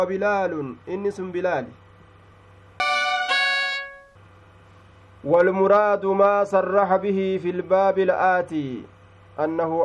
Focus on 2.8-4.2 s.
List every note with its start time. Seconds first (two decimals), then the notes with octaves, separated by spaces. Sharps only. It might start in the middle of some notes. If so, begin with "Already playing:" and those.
Already playing: D5 F#5
3.29 C#5